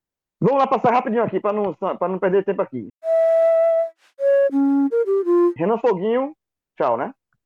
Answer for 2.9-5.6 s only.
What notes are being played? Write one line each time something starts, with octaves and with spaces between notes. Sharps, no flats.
E5
C#5
C#4
A#4
G4
F4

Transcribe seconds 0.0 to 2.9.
Vamos lá passar rapidinho aqui para não, pra não perder tempo aqui.